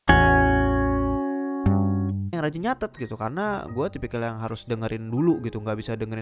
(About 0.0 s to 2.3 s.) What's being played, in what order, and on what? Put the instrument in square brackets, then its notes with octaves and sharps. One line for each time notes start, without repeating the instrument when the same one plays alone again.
[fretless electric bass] A1 E2 [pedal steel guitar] C#4 F#4 G#5
[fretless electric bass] G2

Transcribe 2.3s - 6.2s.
yang rajin nyatet gitu. Karena gue tipikal yang harus dengerin dulu gitu nggak bisa dengerin